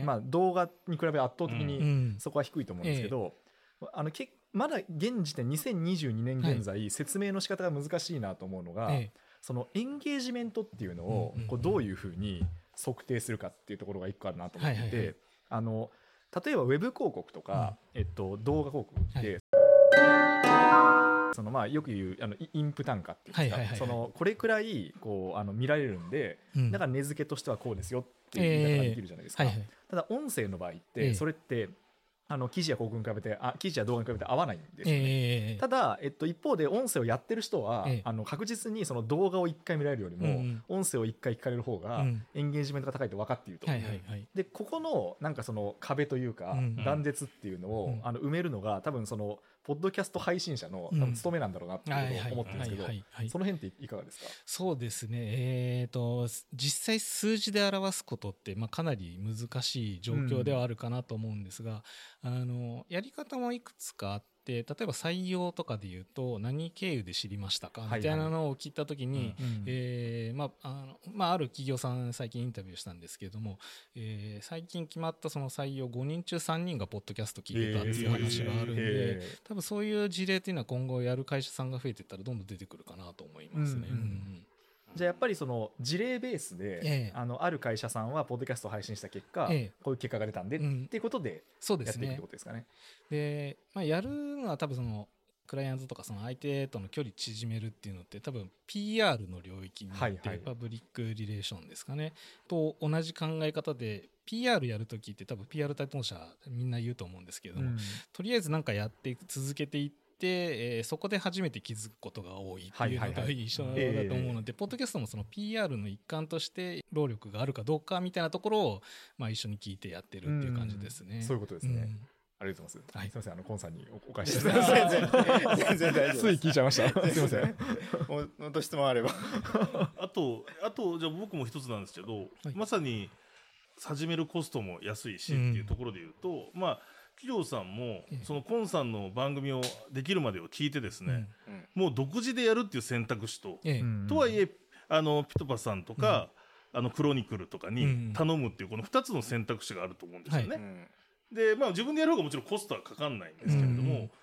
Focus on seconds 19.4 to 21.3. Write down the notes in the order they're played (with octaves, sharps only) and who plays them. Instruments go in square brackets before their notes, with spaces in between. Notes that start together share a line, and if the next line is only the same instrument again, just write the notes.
[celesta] C#5 D5
[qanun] D4 G5 [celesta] G6 B6
[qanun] B3 D#4
[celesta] C6 F6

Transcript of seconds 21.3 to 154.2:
そのまあよく言うあのイインプ単価っていうか、はいはいはいはい。そのこれくらいこうあの見られるんで、うん。だから値付けとしてはこうですよっていう言い方ができるじゃないですか、はいはいただ音声の場合っえてえ。それってあの記事や広告に比べてあ記事や動画に比べて合わないんですよね。ええただ、えっと、一方で音声をやってる人は、ええ。あの確実にその動画を1回見られるよりも、うん音声を1回聞かれる方が、うん。エンゲージメントが高いと分かっていると、はいはいはい。でここのなんかその壁というか、うん断絶っていうのを、うん。あの埋めるのが多分そのポッドキャスト配信者の務めなんだろうなって思ってるんですけど、その辺っていかがですか？そうですね、えー、と実際数字で表すことって、まあ、かなり難しい状況ではあるかなと思うんですが、あのやり方もいくつかあって例えば採用とかで言うと何経由で知りましたか？みたいなのを聞いた時に、うんえーまああのまあ、ある企業さん最近インタビューしたんですけれども、えー最近決まったその採用5人中3人がポッドキャスト聞いてたっていう話があるんで、えー。多分そういう事例っていうのは今後やる会社さんが増えていったらどんどん出てくるかなと思いますね。うん。うんうんじゃあやっぱりその事例ベースで、ええ。あのある会社さんはポッドキャストを配信した結果、ええ。こういう結果が出たんで、うん。っていうことでそうですね。やっていくってことですかね。で、まあ、やるのは多分その クライアントとかその相手との距離縮めるっていうのって多分 PR の領域になって、はいはい。パブリックリレーションですかね。と同じ考え方で PR やるときって多分 PR 担当者みんな言うと思うんですけれども、とりあえずなんかやって続けていってて、えーそこで初めて気づくことが多いっていうのはいはいはいと一緒だと思うので、ポッドキャストもその PR の一環として労力があるかどうかみたいなところを、まあ、一緒に聞いてやってるっていう感じですね。そういうことですね。うんありがとうございます。はいすみません、あの、コンさんにおお返しして。全然全然大丈夫つい聞いちゃいました。すみません。もと質問あればあと、あと、じゃあ僕も一つなんですけど、はいまさに始めるコストも安いしっていうところで言うと、まあ、企業さんもええ、そのコンさんの番組をできるまでを聞いてですね、うん。もう独自でやるっていう選択肢と、ええ。とはいえ、あの、ピトパさんとか、あの、クロニクルとかに頼むっていう、この二つの選択肢があると思うんですよね。うんで、まあ自分でやる方がもちろんコストはかかんないんですけれども、うん。